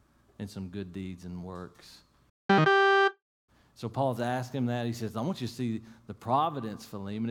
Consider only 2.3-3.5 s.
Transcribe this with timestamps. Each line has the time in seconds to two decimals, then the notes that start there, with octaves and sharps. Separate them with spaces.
2.49 G3
2.58 D#3
2.66 G4